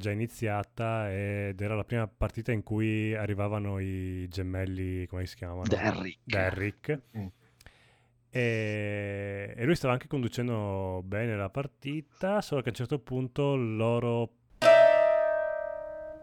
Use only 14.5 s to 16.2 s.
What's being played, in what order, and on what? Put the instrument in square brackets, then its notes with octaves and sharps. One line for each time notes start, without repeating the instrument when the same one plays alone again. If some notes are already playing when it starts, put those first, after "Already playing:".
[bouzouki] D#4 D5 E5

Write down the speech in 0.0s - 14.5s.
già iniziata ed era la prima partita in cui arrivavano i gemelli, come si chiamano? Derrick. Derrick. Mm. E, e lui stava anche conducendo bene la partita, solo che a un certo punto loro